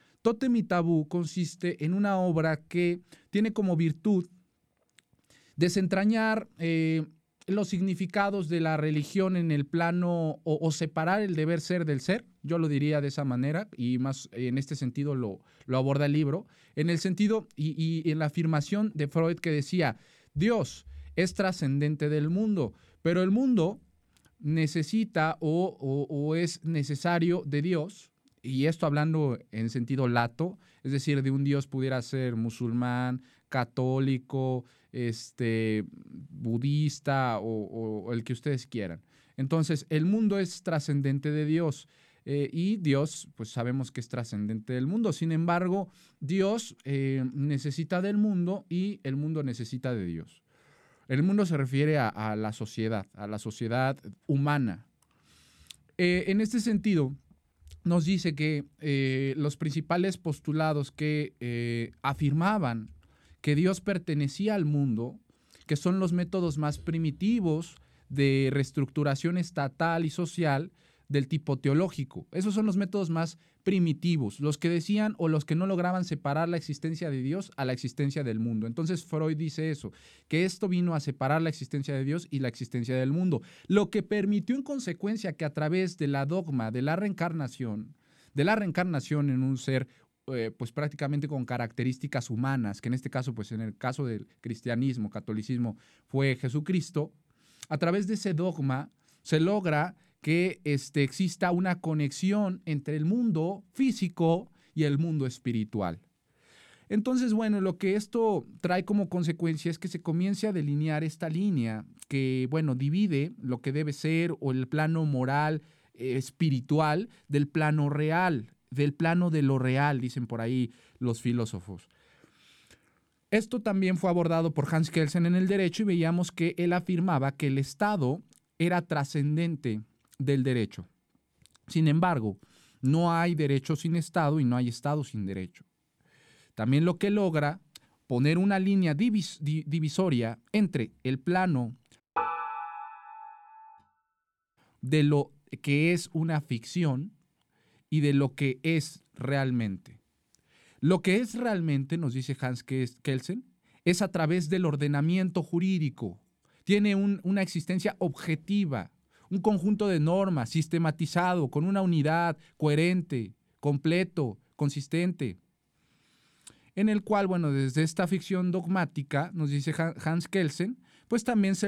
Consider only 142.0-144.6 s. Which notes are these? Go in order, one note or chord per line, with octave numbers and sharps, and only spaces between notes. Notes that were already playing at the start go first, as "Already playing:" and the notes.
G#5 A5 B5 D6 E6 F#6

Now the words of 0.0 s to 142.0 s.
Totem y Tabú consiste en una obra que tiene como virtud desentrañar eh, los significados de la religión en el plano o, separar el deber ser del ser, yo lo diría de esa manera y más en este sentido lo, aborda el libro, en el sentido y, y en la afirmación de Freud que decía, Dios es trascendente del mundo, pero el mundo necesita o, o, es necesario de Dios, y esto hablando en sentido lato, es decir, de un Dios pudiera ser musulmán, católico, este, budista o, el que ustedes quieran. Entonces, el mundo es trascendente de Dios. Eh, y Dios, pues sabemos que es trascendente del mundo. Sin embargo, Dios eh, necesita del mundo y el mundo necesita de Dios. El mundo se refiere a, la sociedad, a la sociedad humana. Eh, en este sentido, nos dice que los principales postulados que afirmaban que Dios pertenecía al mundo, que son los métodos más primitivos de reestructuración estatal y social del tipo teológico. Esos son los métodos más primitivos, los que decían o los que no lograban separar la existencia de Dios a la existencia del mundo. Entonces Freud dice eso, que esto vino a separar la existencia de Dios y la existencia del mundo, lo que permitió en consecuencia que a través de la dogma de la reencarnación, de la reencarnación en un ser eh, pues prácticamente con características humanas, que en este caso, pues en el caso del cristianismo, catolicismo, fue Jesucristo, a través de ese dogma se logra que este, exista una conexión entre el mundo físico y el mundo espiritual. Entonces, bueno, lo que esto trae como consecuencia es que se comience a delinear esta línea que, bueno, divide lo que debe ser o el plano moral, eh, espiritual, del plano real del plano de lo real, dicen por ahí los filósofos. Esto también fue abordado por Hans Kelsen en el derecho y veíamos que él afirmaba que el Estado era trascendente del derecho. Sin embargo, no hay derecho sin Estado y no hay Estado sin derecho. También lo que logra poner una línea divisoria entre el plano